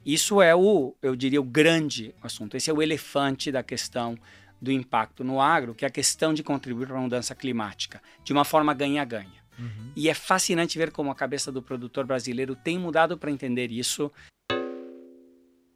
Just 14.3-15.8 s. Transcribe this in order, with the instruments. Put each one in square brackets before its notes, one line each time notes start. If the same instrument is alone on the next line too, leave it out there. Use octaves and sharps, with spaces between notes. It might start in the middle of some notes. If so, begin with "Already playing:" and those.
[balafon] C4 F4 G#4 B4 C#5 D5